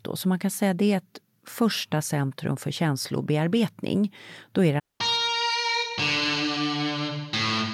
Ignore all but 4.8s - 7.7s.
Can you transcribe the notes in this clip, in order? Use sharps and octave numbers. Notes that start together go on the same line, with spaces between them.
A#4
D3
A2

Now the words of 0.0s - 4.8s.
då. Så man kan säga det är ett första centrum för känslobearbetning. Då är det